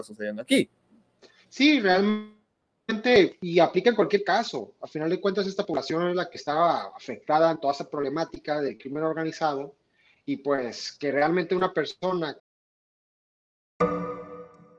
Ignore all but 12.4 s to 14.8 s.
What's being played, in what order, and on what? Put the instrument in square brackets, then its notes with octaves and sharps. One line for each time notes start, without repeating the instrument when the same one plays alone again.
[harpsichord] F#3 D4 B4 D5 D#5 D6